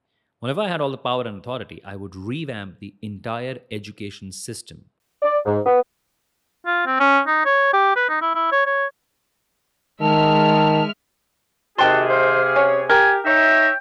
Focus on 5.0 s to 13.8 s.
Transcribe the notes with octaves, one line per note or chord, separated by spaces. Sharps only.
D5
G#2
B3
F4
C4
C#4
D#4
C#5
G4
B4
D#4
E4
E4
C#5
C#5
D#3 G#3 E5 A5 F6
C3 D#3 F#4 G#4 G5 A5 C6
C5 F5
C#4 C#5
G4 A#4 G#5
D#4 C#5 E5 G5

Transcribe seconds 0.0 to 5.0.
Whenever I had all the power and authority, I would revamp the entire education system